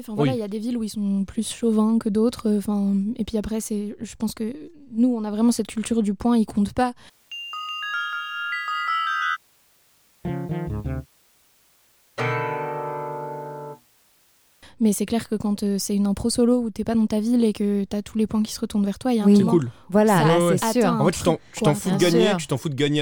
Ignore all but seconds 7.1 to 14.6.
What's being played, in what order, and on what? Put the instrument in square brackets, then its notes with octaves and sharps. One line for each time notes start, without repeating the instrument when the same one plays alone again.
[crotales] F7
D#6
F7
G#6
F6
F6
B6
D#6
E6
G6
F#6
[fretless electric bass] C#3 E3 F3
D#3 F3
C#2 G#2
D2 C3
[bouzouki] B2 D3 D#3 A4